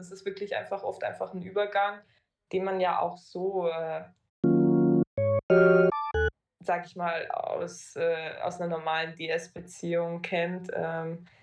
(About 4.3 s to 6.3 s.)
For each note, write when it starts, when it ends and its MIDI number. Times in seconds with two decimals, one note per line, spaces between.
4.44 5.02 51
4.44 5.02 54
4.44 5.02 58
4.44 5.02 61
4.44 5.02 65
5.18 5.39 44
5.18 5.39 73
5.50 5.89 53
5.50 5.89 66
5.50 5.89 67
5.50 5.89 73
5.50 5.89 75
5.50 5.89 89
5.92 6.11 81
5.92 6.11 86
6.14 6.28 39
6.14 6.28 69
6.14 6.28 80
6.14 6.28 90